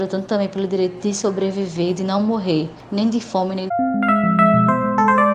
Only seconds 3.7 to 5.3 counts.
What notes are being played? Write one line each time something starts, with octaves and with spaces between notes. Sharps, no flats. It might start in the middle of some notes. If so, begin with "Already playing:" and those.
Already playing: F5
C4
G#3
F5
G#3 E5
F3
G#3 E5
B2
B3 C5
G#3
G#3 A4
C5
D5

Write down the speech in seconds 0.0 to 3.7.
lutando também pelo direito de sobreviver, de não morrer, nem de fome, nem